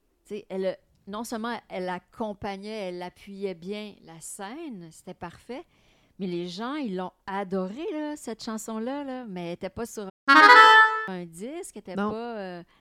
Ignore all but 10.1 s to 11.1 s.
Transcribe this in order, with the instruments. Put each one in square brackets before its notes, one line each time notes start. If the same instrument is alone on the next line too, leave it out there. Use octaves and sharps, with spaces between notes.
[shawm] C#4
D#4
G#4
B4
A4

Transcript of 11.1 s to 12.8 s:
un disque, elle n'était pas... Euh,